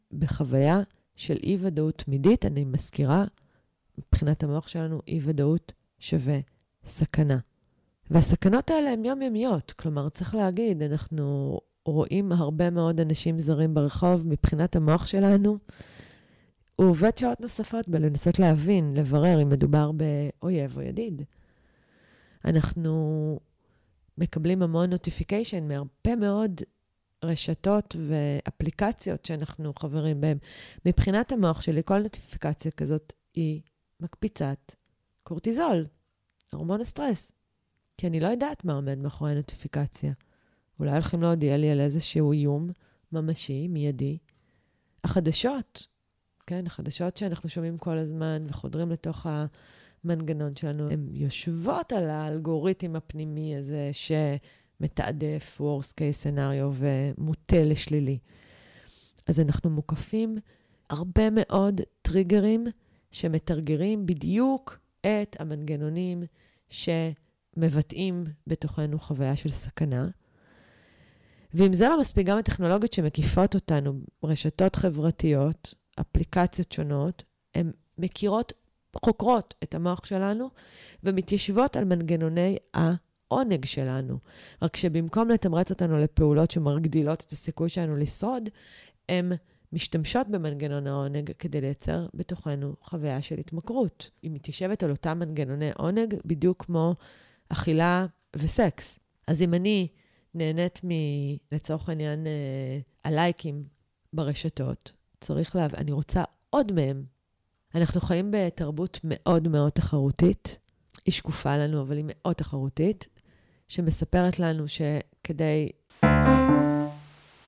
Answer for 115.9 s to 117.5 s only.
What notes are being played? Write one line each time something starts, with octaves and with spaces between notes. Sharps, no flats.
D2
C4
D3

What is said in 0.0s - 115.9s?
בחוויה של אי-ודאות תמידית. אני מזכירה, מבחינת המוח שלנו, אי-ודאות שווה סכנה. והסכנות האלה הן יומיומיות. כלומר, צריך להגיד, אנחנו רואים הרבה מאוד אנשים זרים ברחוב, מבחינת המוח שלנו, הוא עובד שעות נוספות בלנסות להבין, לברר אם מדובר באויב או ידיד. אנחנו מקבלים המון נוטיפיקיישן מהרבה מאוד רשתות ואפליקציות שאנחנו חברים בהן. מבחינת המוח שלי, כל נוטיפיקציה כזאת היא מקפיצת קורטיזול, הורמון הסטרס. כי אני לא יודעת מה עומד מאחורי הנוטיפיקציה. אולי הולכים להודיע לי על איזשהו איום ממשי, מיידי. החדשות, כן, החדשות שאנחנו שומעים כל הזמן וחודרים לתוך המנגנון שלנו, הן יושבות על האלגוריתם הפנימי הזה שמתעדף worst case scenario ומוטה לשלילי. אז אנחנו מוקפים הרבה מאוד טריגרים שמתרגרים בדיוק את המנגנונים ש... מבטאים בתוכנו חוויה של סכנה. ואם זה לא מספיק, גם הטכנולוגיות שמקיפות אותנו, רשתות חברתיות, אפליקציות שונות, הן מכירות, חוקרות את המוח שלנו ומתיישבות על מנגנוני העונג שלנו. רק שבמקום לתמרץ אותנו לפעולות שמגדילות את הסיכוי שלנו לשרוד, הן משתמשות במנגנון העונג כדי לייצר בתוכנו חוויה של התמכרות. היא מתיישבת על אותם מנגנוני עונג, בדיוק כמו אכילה וסקס. אז אם אני נהנית מ... לצורך העניין, אה, הלייקים ברשתות, צריך להבין, אני רוצה עוד מהם. אנחנו חיים בתרבות מאוד מאוד תחרותית. היא שקופה לנו, אבל היא מאוד תחרותית, שמספרת לנו שכדי